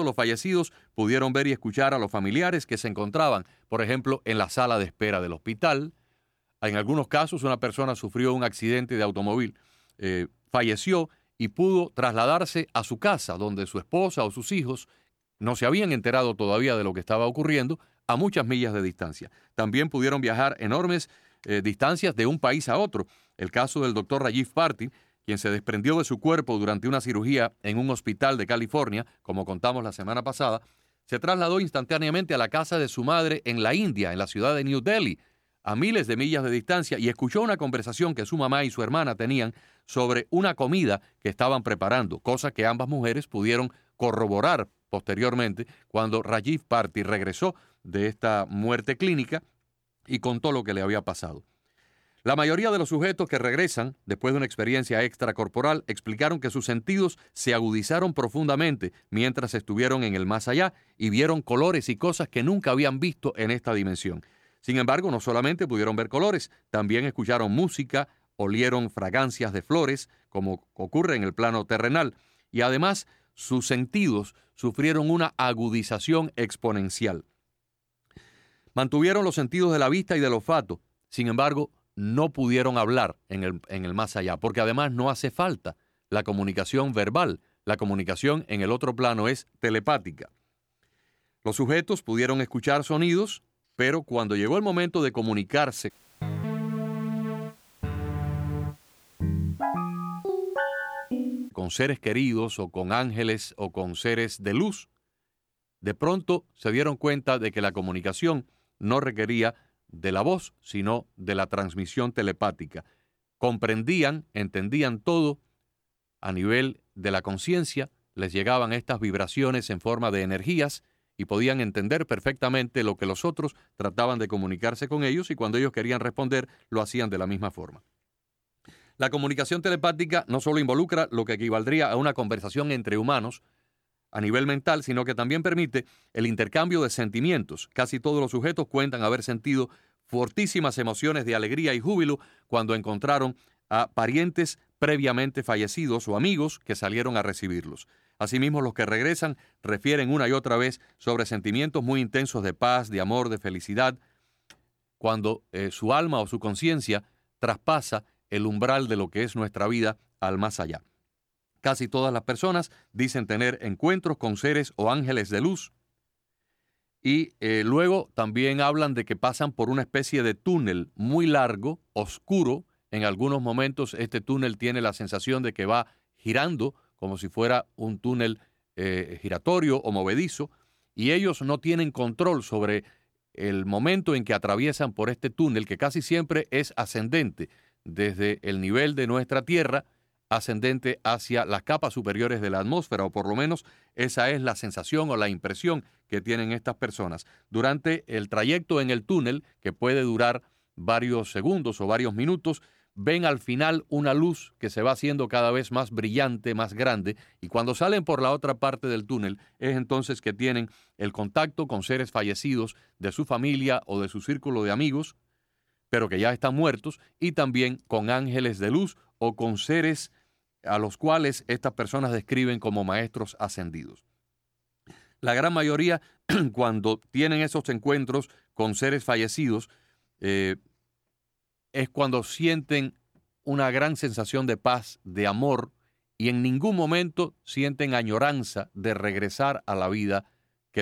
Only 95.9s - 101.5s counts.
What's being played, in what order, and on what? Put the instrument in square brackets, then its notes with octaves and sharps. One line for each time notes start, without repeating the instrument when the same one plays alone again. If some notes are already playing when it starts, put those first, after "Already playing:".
[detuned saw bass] G#2 [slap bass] D#3
[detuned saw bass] A3
[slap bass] E2 G2 [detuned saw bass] D3
[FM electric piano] F2 D#3 G3
C#4 E5 F5 G5 G#5 B5
F3 G#5 D6 D#6
F#4 G4
C#5 G#5 A5 F#6 G6 A6
B3 C4 D4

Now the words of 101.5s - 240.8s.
con seres queridos o con ángeles o con seres de luz, de pronto se dieron cuenta de que la comunicación no requería de la voz, sino de la transmisión telepática. Comprendían, entendían todo a nivel de la conciencia, les llegaban estas vibraciones en forma de energías y podían entender perfectamente lo que los otros trataban de comunicarse con ellos y cuando ellos querían responder lo hacían de la misma forma. La comunicación telepática no solo involucra lo que equivaldría a una conversación entre humanos a nivel mental, sino que también permite el intercambio de sentimientos. Casi todos los sujetos cuentan haber sentido fortísimas emociones de alegría y júbilo cuando encontraron a parientes previamente fallecidos o amigos que salieron a recibirlos. Asimismo, los que regresan refieren una y otra vez sobre sentimientos muy intensos de paz, de amor, de felicidad, cuando eh, su alma o su conciencia traspasa el umbral de lo que es nuestra vida al más allá. Casi todas las personas dicen tener encuentros con seres o ángeles de luz. Y eh, luego también hablan de que pasan por una especie de túnel muy largo, oscuro, en algunos momentos este túnel tiene la sensación de que va girando como si fuera un túnel eh, giratorio o movedizo, y ellos no tienen control sobre el momento en que atraviesan por este túnel, que casi siempre es ascendente, desde el nivel de nuestra Tierra, ascendente hacia las capas superiores de la atmósfera, o por lo menos esa es la sensación o la impresión que tienen estas personas. Durante el trayecto en el túnel, que puede durar varios segundos o varios minutos, ven al final una luz que se va haciendo cada vez más brillante, más grande, y cuando salen por la otra parte del túnel es entonces que tienen el contacto con seres fallecidos de su familia o de su círculo de amigos, pero que ya están muertos, y también con ángeles de luz o con seres a los cuales estas personas describen como maestros ascendidos. La gran mayoría, cuando tienen esos encuentros con seres fallecidos, eh, es cuando sienten una gran sensación de paz, de amor, y en ningún momento sienten añoranza de regresar a la vida que